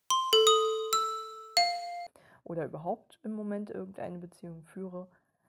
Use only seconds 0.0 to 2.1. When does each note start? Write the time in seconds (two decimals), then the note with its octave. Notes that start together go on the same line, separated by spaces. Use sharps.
0.10 C6
0.33 A4
0.47 D#6
0.93 E6
1.57 F5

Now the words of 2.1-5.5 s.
oder überhaupt im Moment irgendeine Beziehung führe.